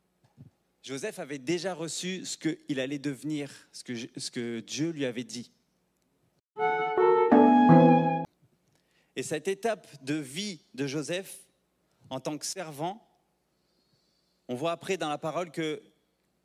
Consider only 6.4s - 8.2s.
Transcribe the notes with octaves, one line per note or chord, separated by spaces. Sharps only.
A4 F#5
F#4 A4 A#4
A3 B3 D4 G#5
E3 C4 E4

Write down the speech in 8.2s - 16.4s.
Et cette étape de vie de Joseph en tant que servant, on voit après dans la parole que